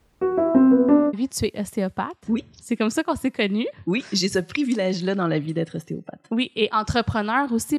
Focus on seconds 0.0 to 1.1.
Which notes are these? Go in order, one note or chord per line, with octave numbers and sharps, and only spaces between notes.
F#4
E4
C4
B3
D4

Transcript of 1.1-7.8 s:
vie, tu es ostéopathe. Oui. C'est comme ça qu'on s'est connus. Oui, j'ai ce privilège-là dans la vie d'être ostéopathe. Oui, et entrepreneur aussi,